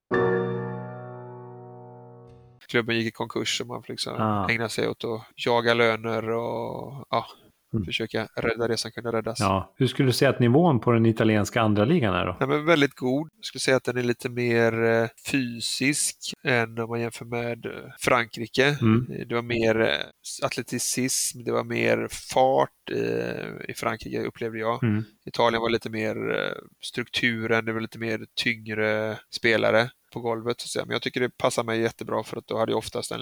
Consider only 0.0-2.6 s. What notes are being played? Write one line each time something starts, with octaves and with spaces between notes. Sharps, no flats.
B2 F#3 F#4 A#4 D6 A6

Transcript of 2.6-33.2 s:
Klubben gick i konkurs och man fick liksom ah. ägna sig åt att jaga löner och ja, mm. försöka rädda det som kunde räddas. Ja. Hur skulle du säga att nivån på den italienska andra ligan är då? Ja, men väldigt god. Jag skulle säga att den är lite mer eh, fysisk än om man jämför med eh, Frankrike. Mm. Det var mer eh, atleticism, det var mer fart i Frankrike upplevde jag. Mm. Italien var lite mer strukturen, det var lite mer tyngre spelare på golvet. Så Men jag tycker det passar mig jättebra för att då hade jag oftast en